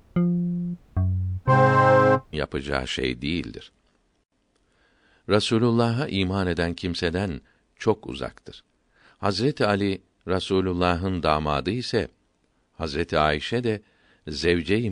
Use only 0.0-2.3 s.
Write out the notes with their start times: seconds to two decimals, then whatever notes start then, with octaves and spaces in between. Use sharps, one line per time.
0.16 F3
0.97 F#2
1.48 G#2 C3 C4 C5